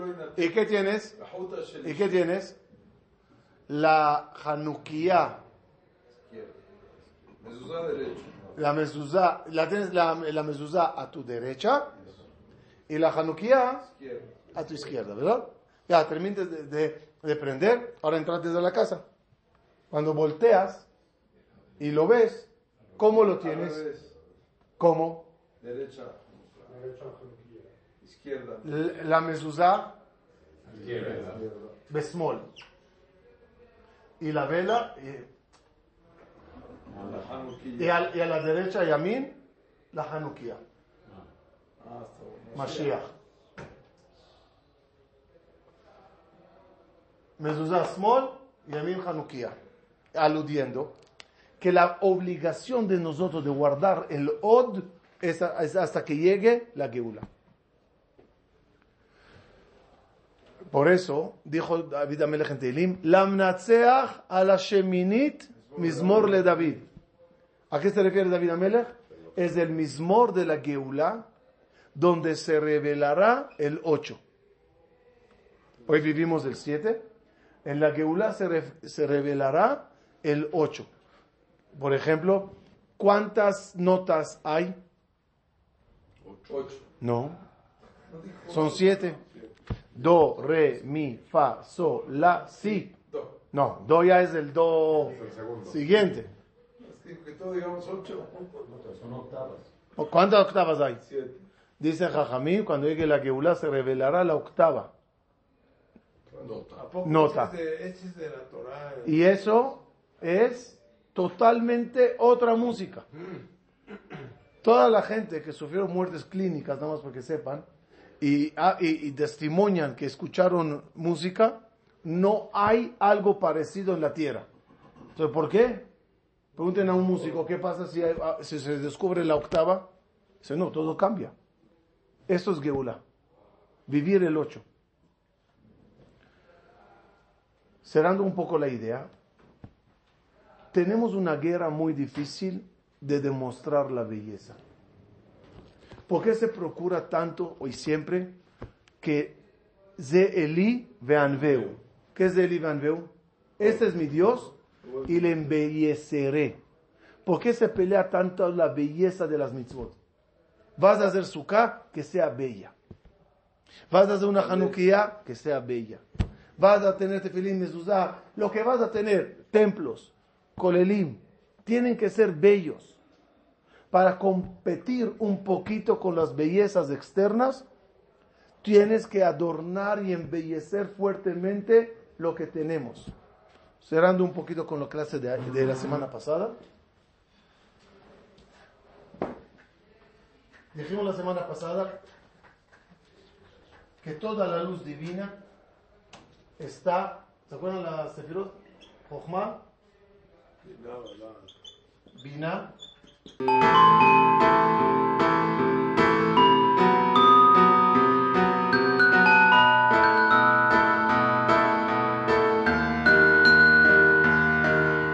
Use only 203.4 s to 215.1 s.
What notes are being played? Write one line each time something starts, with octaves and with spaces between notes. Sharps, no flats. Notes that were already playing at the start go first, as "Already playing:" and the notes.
Already playing: C3
A5
E3 A3 E4
C6
C3 A5
E3 A3 E4
C3
E3 A3 E4
C3
E3 A3 E4
C3 B5
F#3 B3 F#4
C3 D#6
F#3 B3 F#4
C3
F#3 B3 F#4
C3 G6
F#6
F#3 B3 F#4
A5
B2 B5
A3 E4 A4
G6
F#6
B2 E6
A3 E4 A4
B2
A3 E4 A4
B2
A3 E4 A4
D#2 G6
D#3 G3 F#6
D#2 F#6
D#3 G3
D#2
D#3 G3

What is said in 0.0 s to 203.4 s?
¿Y qué tienes? ¿Y qué tienes? La Hanukkah, la mezuzá, la tienes la, la mezuzá a tu derecha y la Hanukkah a tu izquierda, ¿verdad? Ya, termines de, de, de prender, ahora entras desde la casa. Cuando volteas y lo ves, ¿cómo lo tienes? ¿Cómo? Derecha. Izquierda. La mezuzá besmol. Y la vela, y, La Hanukkah. y, a, y a la derecha, Yamin, la Hanukkah. Ah. Mashiach. Aludiendo que la obligación de nosotros de guardar el Od es, hasta que llegue la Geula. Por eso dijo David Amelech en Lamnatseach a la Mizmor le David. ¿A qué se refiere David Amelech? Es el Mizmor de la Geula, donde se revelará el 8. Hoy vivimos el 7. En la Geula se, re- se revelará el 8. Por ejemplo, ¿cuántas notas hay? Ocho. No. Son 7. Do, re, mi, fa, sol, la, si. Do. No, do ya es el do siguiente. Es que, que todo digamos ocho. ¿O ¿Cuántas octavas hay? Siete. Dice Jajamín, cuando llegue la Geula se revelará la octava. Nota. ¿A poco Nota. Este es de, este es de la Torah. Y eso es totalmente otra música. Toda la gente que sufrió muertes clínicas, nada más para que sepan, y, ah, y- y testimonian que escucharon música, no hay algo parecido en la tierra. Entonces, ¿por qué? Pregunten a un músico, ¿qué pasa si, hay- ah, si se descubre la octava? Dice, no, todo cambia. Eso es Geula. Vivir el ocho. Cerrando un poco la idea, tenemos una guerra muy difícil de demostrar la belleza. ¿Por qué se procura tanto hoy siempre que Ze Eli Veanveu? ¿Qué es Ze Eli Veanveu? Este es mi Dios y le embelleceré. ¿Por qué se pelea tanto la belleza de las mitzvot? Vas a hacer sukkah que sea bella. Vas a hacer una Hanukkah que sea bella. Vas a tener tefilín, mezuzá, lo que vas a tener, templos, kolelim, tienen que ser bellos. Para competir un poquito con las bellezas externas, tienes que adornar y embellecer fuertemente lo que tenemos. Cerrando un poquito con la clase de, de la semana pasada. Dijimos la semana pasada que toda la luz divina está, ¿se acuerdan la Sefirot? Jochma, Bina,